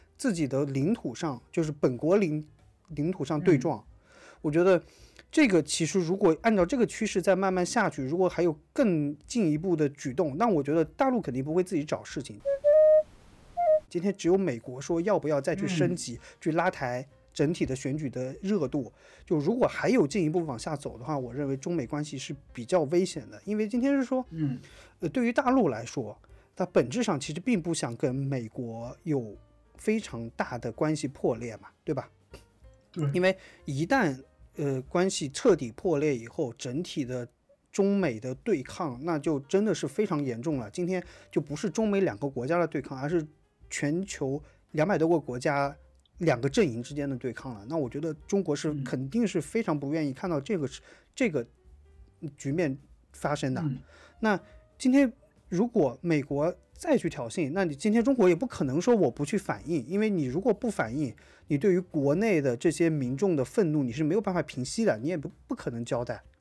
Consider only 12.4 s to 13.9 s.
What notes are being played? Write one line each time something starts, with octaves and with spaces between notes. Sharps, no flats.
C#5
D5
D#5
F5
D#5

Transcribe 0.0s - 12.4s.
自己的领土上，就是本国领领土上对撞。我觉得这个其实如果按照这个趋势再慢慢下去，如果还有更进一步的举动，那我觉得大陆肯定不会自己找事情。